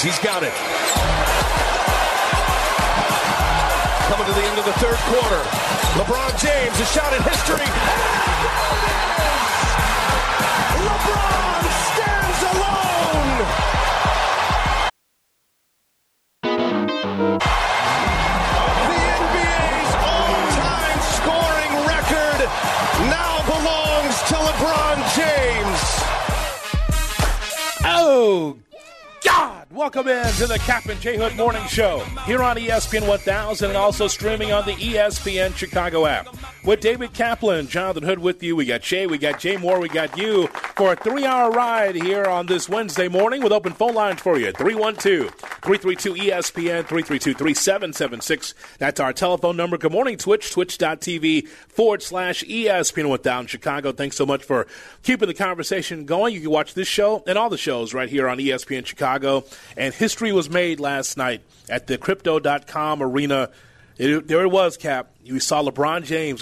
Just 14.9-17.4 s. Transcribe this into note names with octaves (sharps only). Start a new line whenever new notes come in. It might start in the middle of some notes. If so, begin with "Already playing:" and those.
A#2 G#3 B3
B1 B3 E5
G#2 D4 D#4
C5
G2 B2 G#4
G#2 E4 A#4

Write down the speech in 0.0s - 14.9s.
He's got it. Coming to the end of the third quarter. LeBron James, a shot at history.